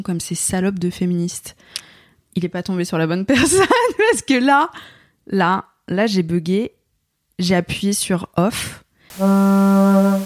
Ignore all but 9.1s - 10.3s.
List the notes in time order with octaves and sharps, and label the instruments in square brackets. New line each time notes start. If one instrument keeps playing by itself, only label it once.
[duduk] G3